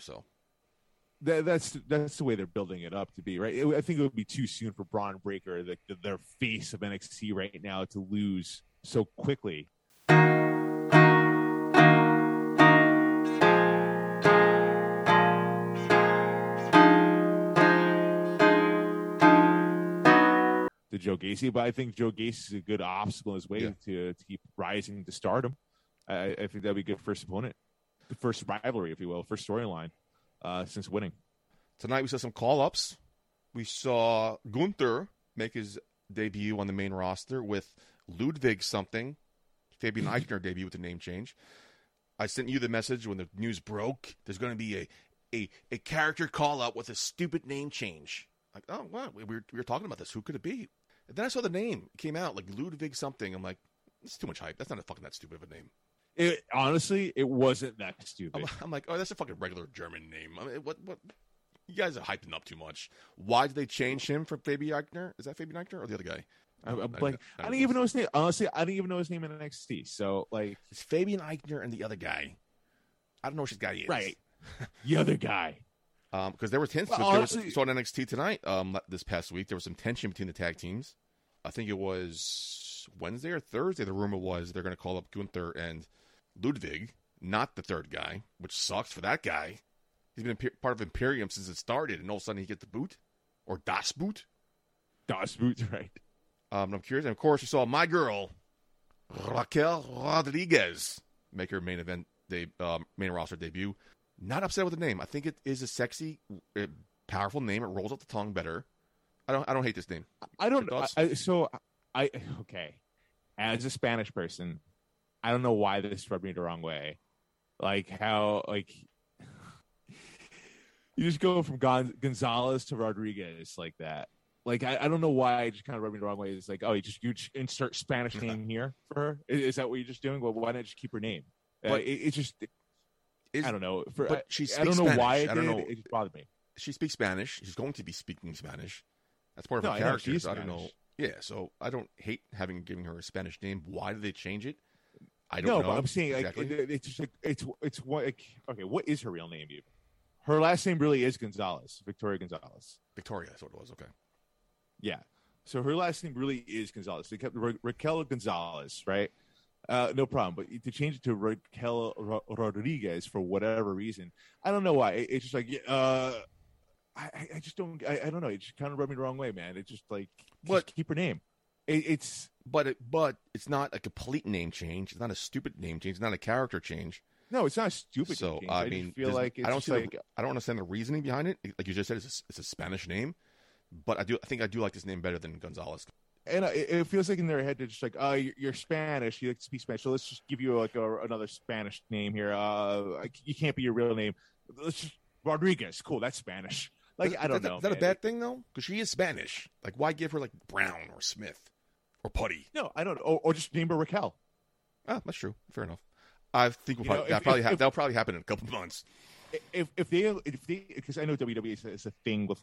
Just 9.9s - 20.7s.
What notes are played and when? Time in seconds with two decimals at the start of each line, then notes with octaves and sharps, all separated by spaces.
10.09 D#3 A#3 D#4 F#4
10.92 D#3 A#3 D#4 F#4
11.74 D#3 A#3 D#4 F#4
12.58 D#3 A#3 D#4 F#4
13.41 A#2 F3 G#3
14.24 A#2 F3 G#3
15.06 A#2 F3 G#3
15.90 A#2 F3 G#3
16.73 F3 G#3 D#4
17.56 F3 G#3 D#4
18.39 F3 G#3 D#4
19.21 F3 G#3 D#4
20.05 F#3 B3 D#4 F#4